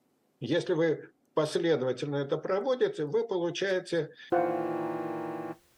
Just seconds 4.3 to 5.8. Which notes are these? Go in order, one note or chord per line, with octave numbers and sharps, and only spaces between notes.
A#2 D#3 E3 F4 C5 F#5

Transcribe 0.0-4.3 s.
Если вы последовательно это проводите, вы получаете